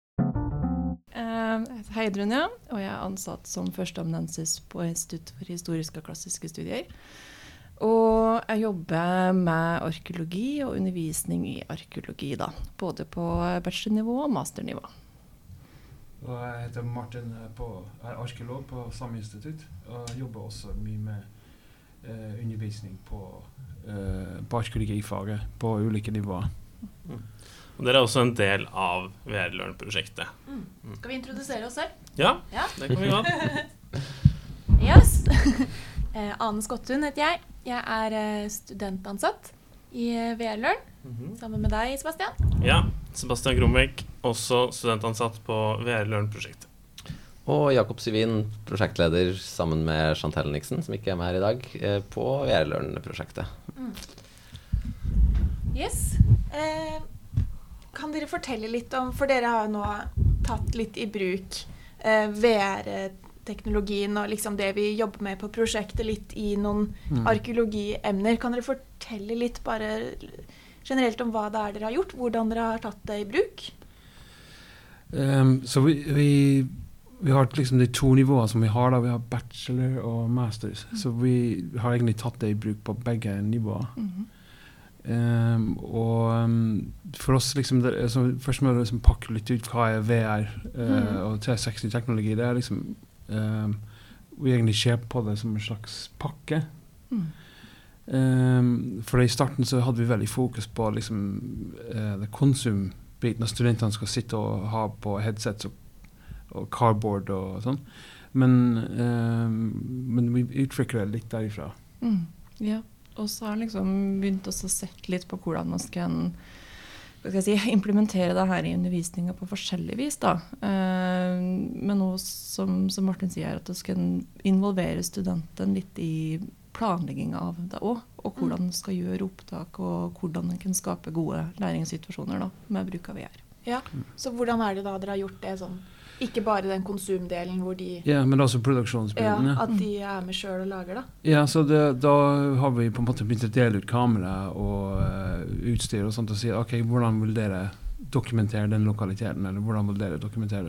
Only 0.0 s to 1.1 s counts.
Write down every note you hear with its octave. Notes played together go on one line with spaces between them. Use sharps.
C#3 F3 A3 B3
D#1 A1 A#2 D4
F#1 C2 D3
D2 F3 B3 C4